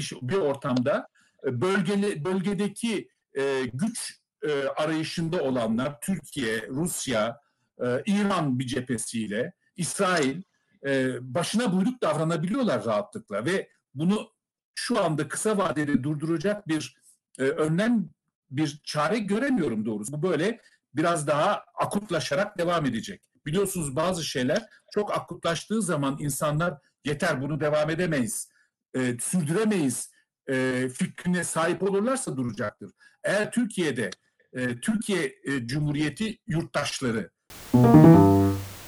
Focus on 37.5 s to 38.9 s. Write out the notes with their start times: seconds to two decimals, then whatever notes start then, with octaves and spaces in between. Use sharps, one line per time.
37.74 B2
37.84 A#3
37.94 D#3
38.04 E3
38.14 G2